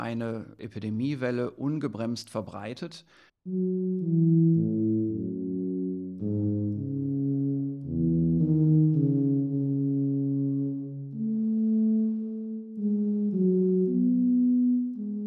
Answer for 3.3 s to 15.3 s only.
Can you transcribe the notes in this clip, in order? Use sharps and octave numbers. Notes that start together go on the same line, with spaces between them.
F#3
E3
A2
F#2
G#2
C#3
E2
D#3
C#3
C#3
A3
G#3
F#3
B3
G#3